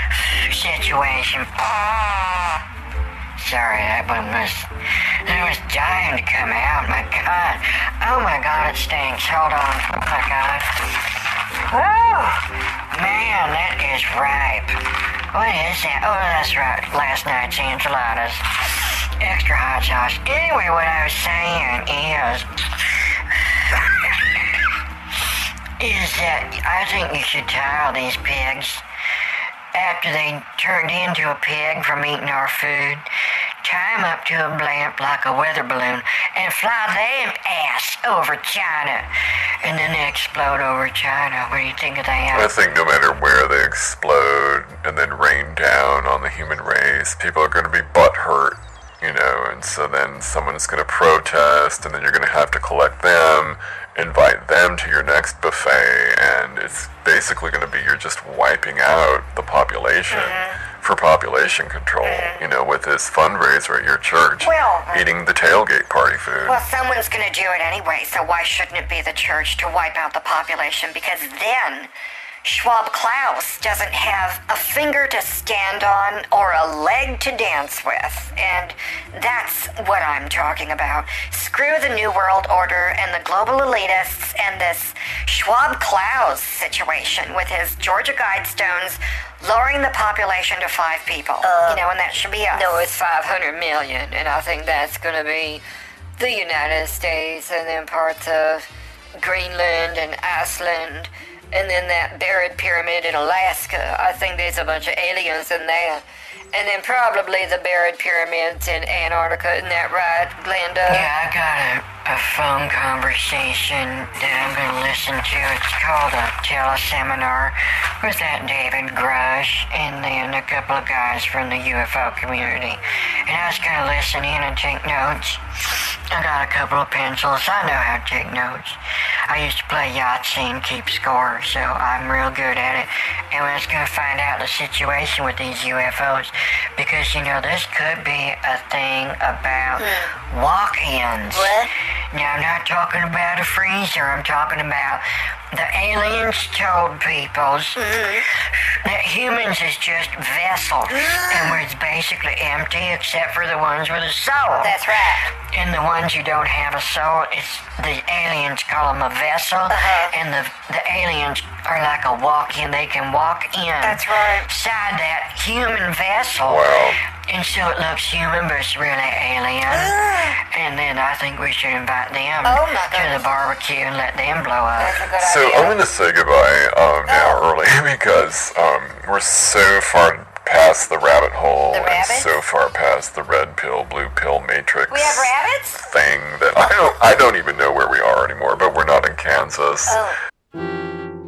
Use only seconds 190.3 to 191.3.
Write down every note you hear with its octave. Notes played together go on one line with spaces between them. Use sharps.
F2 E3 C#4 G4